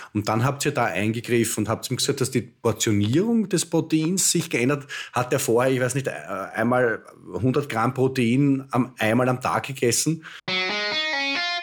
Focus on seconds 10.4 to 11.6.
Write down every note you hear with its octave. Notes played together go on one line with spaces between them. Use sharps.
F#3
G#3
D#4
C#4
F4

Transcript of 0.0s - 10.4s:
Und dann habt ihr da eingegriffen und habt ihm gesagt, dass die Portionierung des Proteins sich geändert hat. Er vorher, ich weiß nicht, einmal 100 Gramm Protein am, einmal am Tag gegessen,